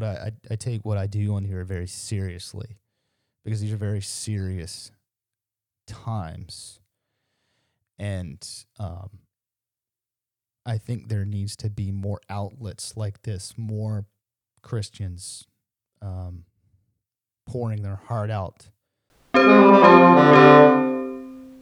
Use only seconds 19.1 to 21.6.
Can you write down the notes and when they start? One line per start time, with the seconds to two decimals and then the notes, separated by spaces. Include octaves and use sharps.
19.34 C4 G4 C5
19.46 G#3
19.59 G3
19.71 G3
19.83 F3 C4 G4 C5
20.00 F3
20.15 D3
20.31 D3 C4 G4 C5